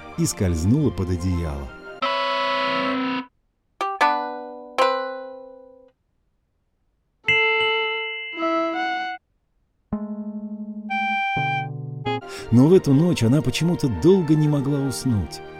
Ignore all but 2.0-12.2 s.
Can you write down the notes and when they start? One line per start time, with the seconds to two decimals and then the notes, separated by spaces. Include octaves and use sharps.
2.02 C4 B4 C#5 E5
3.81 G4
4.01 B3 D4 B4
4.78 C4 B4
7.28 A4 C7 E7 F#7
7.61 F#7
8.35 E4 E5
8.77 F#5
9.93 G#3 A3
10.90 G5
11.36 B2 D3
12.06 A#2 C4 G#4